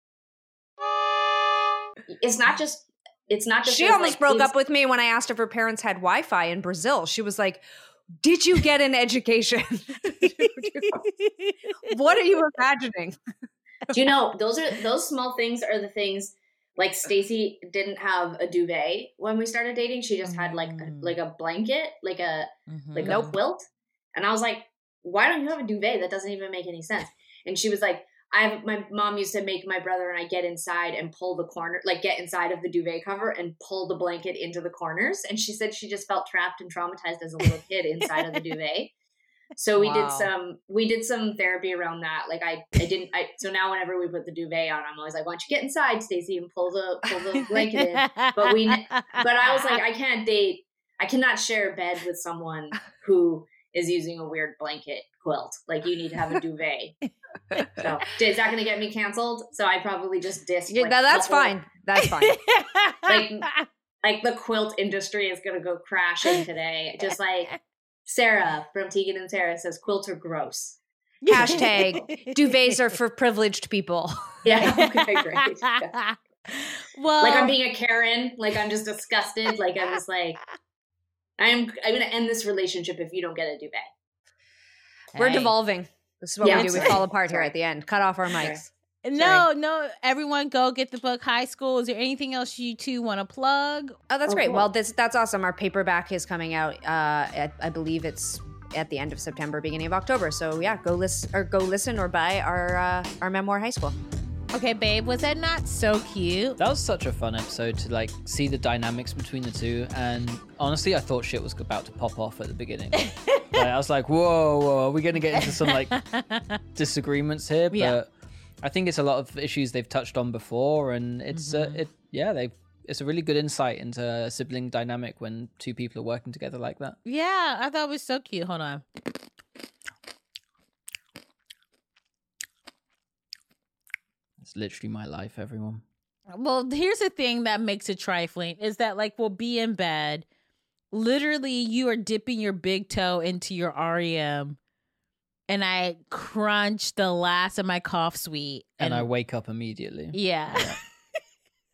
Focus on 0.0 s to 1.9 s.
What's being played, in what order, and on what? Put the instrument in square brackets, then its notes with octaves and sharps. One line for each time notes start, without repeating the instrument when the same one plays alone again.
[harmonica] G#4 D5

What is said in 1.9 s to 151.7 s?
It's not just. It's not just. She as, almost like, broke up with me when I asked if her parents had Wi-Fi in Brazil. She was like, "Did you get an education? what are you imagining?" Do you know those are those small things are the things like Stacy didn't have a duvet when we started dating. She just had like a, Mm. like a blanket, like a Mhm. like Nope. a quilt. And I was like, why don't you have a duvet? That doesn't even make any sense. And she was like, I have my mom used to make my brother and I get inside and pull the corner, like get inside of the duvet cover and pull the blanket into the corners. And she said she just felt trapped and traumatized as a little kid inside of the duvet. So we Wow. did some we did some therapy around that. Like I I didn't I so now whenever we put the duvet on, I'm always like, why don't you get inside, Stacy, and pull the pull the blanket in. But we but I was like, I can't date. I cannot share a bed with someone who is using a weird blanket quilt. Like you need to have a duvet. So is that going to get me canceled? So I probably just dissed. Yeah, like, no, that's whole- fine. That's fine. Like, like the quilt industry is going to go crashing today. Just like Sara from Tegan and Sara says, quilts are gross. Hashtag duvets are for privileged people. Yeah. Okay. Great. Yeah. well, Like I'm being a Karen. Like I'm just disgusted. Like I'm just like. I'm I'm gonna end this relationship if you don't get a duvet. We're devolving. This is what Yeah, we I'm do. We fall apart here at the end. Cut off our mics. No, no, everyone go get the book High School. Is there anything else you two want to plug? Oh, that's Oh, great. cool. Well, this that's awesome. Our paperback is coming out. Uh, at, I believe it's at the end of September, beginning of October. So yeah, go listen or go listen or buy our uh, our memoir, High School. Okay, babe, was that not so cute? That was such a fun episode to like see the dynamics between the two, and honestly, I thought shit was about to pop off at the beginning. Like, I was like, "Whoa, whoa, are we going to get into some like disagreements here?" But Yeah. I think it's a lot of issues they've touched on before, and it's uh, it yeah they it's a really good insight into a sibling dynamic when two people are working together like that. Yeah, I thought it was so cute. Hold on. It's literally my life, everyone. Well, here's the thing that makes it trifling is that like we'll be in bed. Literally, you are dipping your big toe into your REM, and I crunch the last of my cough sweet, And, I wake up immediately. yeah,